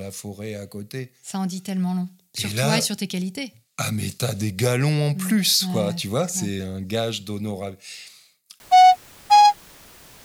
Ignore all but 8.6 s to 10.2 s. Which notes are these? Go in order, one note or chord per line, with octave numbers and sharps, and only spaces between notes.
F#5
G#5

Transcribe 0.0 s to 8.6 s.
la forêt à côté. Ça en dit tellement long. Sur Et là- toi et sur tes qualités. Ah mais t'as des galons en plus, quoi, Ouais, tu vois, c'est un gage d'honorable.